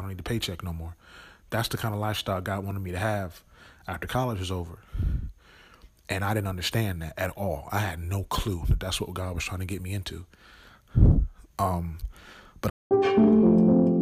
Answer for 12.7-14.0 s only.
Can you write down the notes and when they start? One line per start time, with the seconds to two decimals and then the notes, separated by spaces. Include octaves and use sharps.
12.91 G4
13.17 A3
13.43 F3
13.68 C4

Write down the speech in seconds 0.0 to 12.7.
don't need the paycheck no more. That's the kind of lifestyle God wanted me to have after college was over. And I didn't understand that at all. I had no clue that that's what God was trying to get me into. Um, but